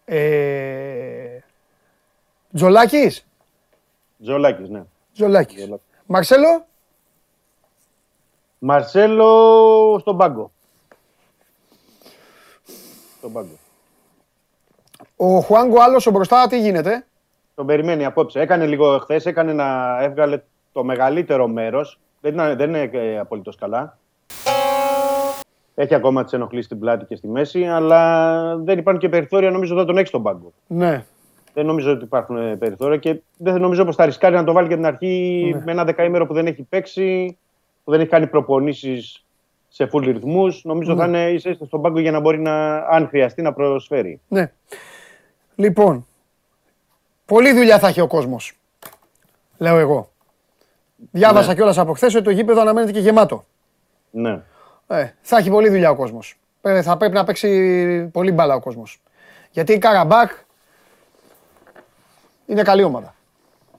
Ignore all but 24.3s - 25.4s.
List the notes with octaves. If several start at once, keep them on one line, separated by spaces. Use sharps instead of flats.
C4 C#4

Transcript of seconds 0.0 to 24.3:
Ε... Τζολάκης; Τζολάκης, ναι. Τζολάκης. Τζολάκης. Μαρσέλο; Μαρσέλο στον πάγκο. Στον πάγκο. Ο Χουάνγκο άλλος ο μπροστά τι γίνεται; Τον περιμένει απόψε. Έκανε λίγο χθες, έκανε να έβγαλε το μεγαλύτερο μέρος. Δεν, είναι- δεν είναι ε, απολύτως καλά.